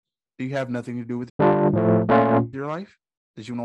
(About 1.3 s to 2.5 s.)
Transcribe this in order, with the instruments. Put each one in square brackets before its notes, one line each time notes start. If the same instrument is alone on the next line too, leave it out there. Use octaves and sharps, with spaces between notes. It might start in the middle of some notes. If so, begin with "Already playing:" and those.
[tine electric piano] D3 G3 D4 F4
A2 F3 A3
A#2 A3 C#4 F4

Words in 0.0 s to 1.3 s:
Do you have nothing to do with